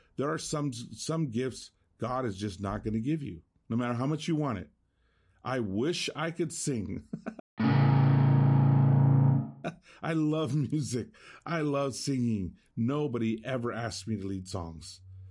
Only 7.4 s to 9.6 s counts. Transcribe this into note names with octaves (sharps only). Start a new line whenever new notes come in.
A2 C#3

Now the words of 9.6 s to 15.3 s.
I love music. I love singing. Nobody ever asked me to lead songs